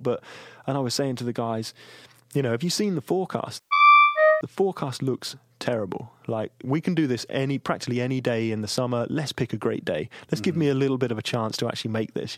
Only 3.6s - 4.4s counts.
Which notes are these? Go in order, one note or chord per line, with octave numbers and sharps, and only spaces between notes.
D6
D#5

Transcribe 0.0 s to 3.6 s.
But and I was saying to the guys, you know, have you seen the forecast?